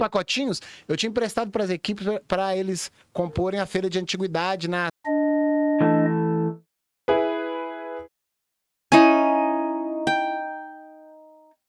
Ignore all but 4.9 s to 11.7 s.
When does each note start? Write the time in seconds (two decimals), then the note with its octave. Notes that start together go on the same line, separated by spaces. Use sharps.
5.06 D4 D#5
5.81 E3 A3 A4
7.08 E4 G#4 B4
8.92 C#4 D#4 E4 G#5
10.07 G5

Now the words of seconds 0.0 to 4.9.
pacotinhos eu tinha emprestado para as equipes para eles comporem a feira de antiguidade na